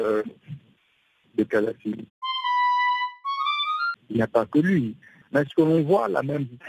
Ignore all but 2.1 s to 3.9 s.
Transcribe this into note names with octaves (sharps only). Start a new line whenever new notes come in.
C6
C6
B5
C#6
D#6
D6
D#6
F6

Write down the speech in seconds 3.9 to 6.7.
Il n'y a pas que lui. Mais est-ce que l'on voit la même